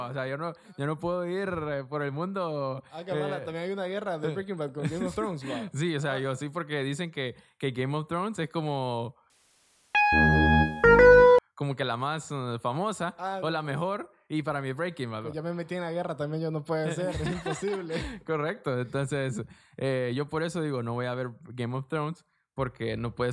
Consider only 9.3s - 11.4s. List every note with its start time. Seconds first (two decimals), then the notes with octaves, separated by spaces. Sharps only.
9.95 G#5
10.12 D#2
10.84 G#1 A#4
10.99 B4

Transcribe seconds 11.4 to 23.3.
como que la más eh, famosa Ah, o la mejor y para mí Breaking Bad. Pues ya me metí en la guerra también, yo no puede ser, es imposible. Correcto. Entonces, eh, yo por eso digo, no voy a ver Game of Thrones porque no puede